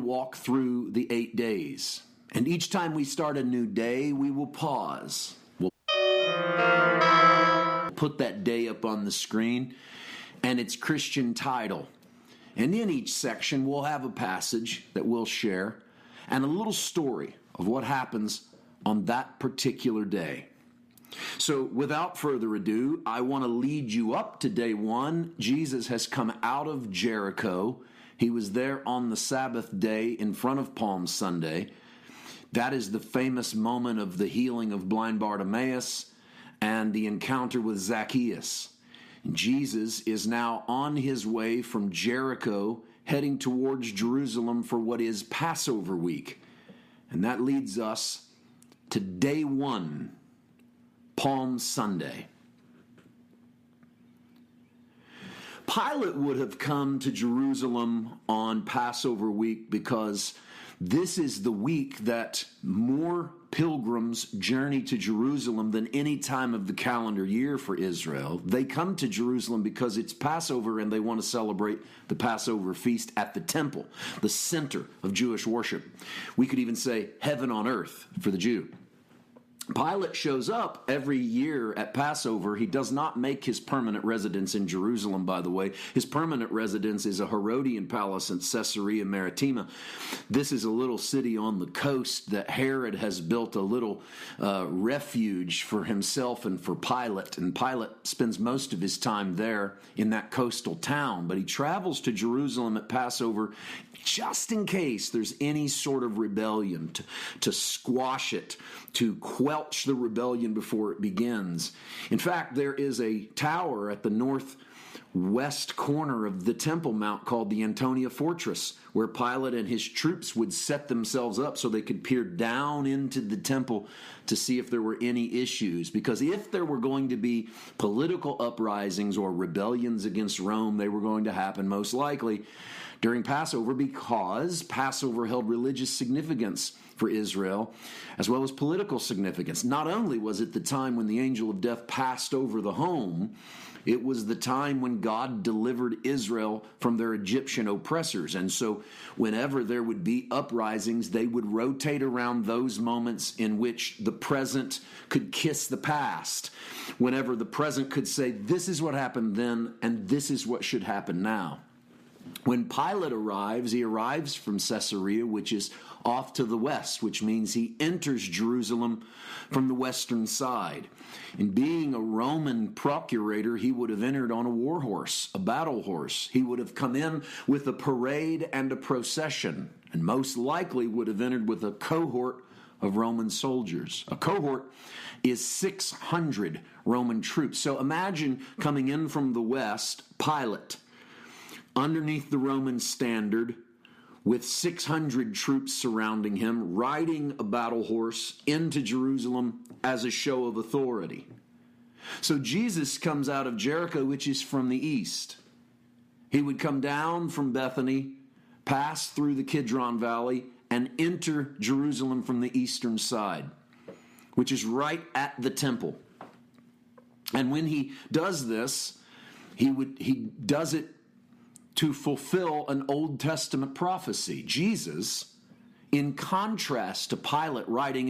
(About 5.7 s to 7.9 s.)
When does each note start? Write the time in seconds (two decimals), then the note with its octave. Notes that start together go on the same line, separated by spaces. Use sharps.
5.88 F#4 D5 D#5
6.20 E3 F3
6.58 A#3
7.01 E4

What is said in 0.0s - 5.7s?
walk through the eight days. And each time we start a new day, we will pause We'll